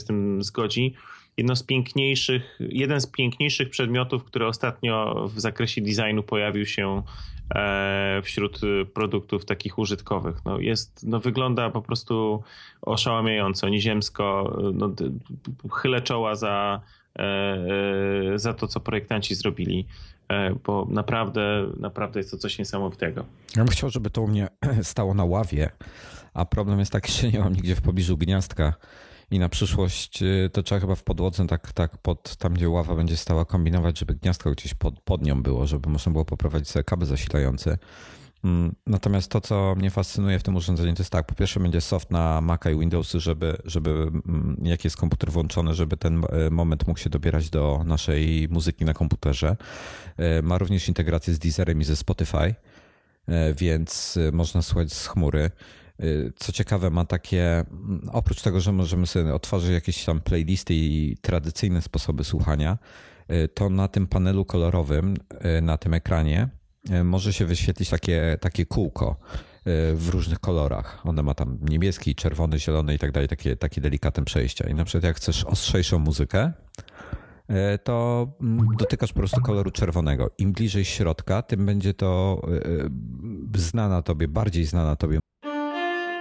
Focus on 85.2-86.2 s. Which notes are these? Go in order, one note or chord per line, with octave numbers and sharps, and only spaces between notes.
D4
F4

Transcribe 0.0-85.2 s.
tym zgodzi. Jedno z piękniejszych, jeden z piękniejszych przedmiotów, który ostatnio w zakresie designu pojawił się e, wśród produktów takich użytkowych. No jest, no wygląda po prostu oszałamiająco, nieziemsko. No, chylę czoła za, e, e, za to, co projektanci zrobili bo naprawdę, naprawdę jest to coś niesamowitego. Ja bym chciał, żeby to u mnie stało na ławie, a problem jest taki, że nie mam nigdzie w pobliżu gniazdka i na przyszłość y, to trzeba chyba w podłodze tak, tak pod tam, gdzie ława będzie stała, kombinować, żeby gniazdko gdzieś pod, pod nią było, żeby można było poprowadzić sobie kabel zasilający. Mm, natomiast to, co mnie fascynuje w tym urządzeniu, to jest tak, po pierwsze będzie soft na Maca i Windowsy, żeby, żeby mm, jak jest komputer włączony, żeby ten e, moment mógł się dobierać do naszej muzyki na komputerze. E, ma również integrację z Deezerem i ze Spotify, e, więc można słuchać z chmury. Co ciekawe, ma takie, mm, oprócz tego, że możemy sobie otworzyć jakieś tam playlisty i tradycyjne sposoby słuchania, to na tym panelu kolorowym, na tym ekranie, może się wyświetlić takie, takie kółko w różnych kolorach. One ma tam niebieski, czerwony, zielony i tak dalej, takie, takie delikatne przejścia. I na przykład jak chcesz ostrzejszą muzykę, to mm, dotykasz po prostu koloru czerwonego. Im bliżej środka, tym będzie to e, e, znana tobie, bardziej znana tobie